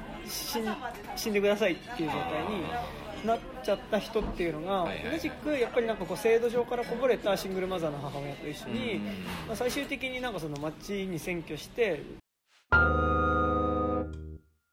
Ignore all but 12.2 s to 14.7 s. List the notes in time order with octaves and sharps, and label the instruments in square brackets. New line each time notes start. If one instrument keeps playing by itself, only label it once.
[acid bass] D#2 [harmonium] G#2 B3 [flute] D#6 [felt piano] F6